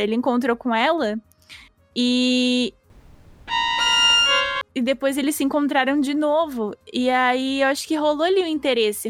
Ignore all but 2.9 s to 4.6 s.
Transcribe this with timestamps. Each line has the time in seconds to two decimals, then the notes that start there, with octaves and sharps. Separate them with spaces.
3.49 A#5 B5
3.79 F6
4.26 C5 C#5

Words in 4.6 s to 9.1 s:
e depois eles se encontraram de novo. E aí eu acho que rolou ali o interesse.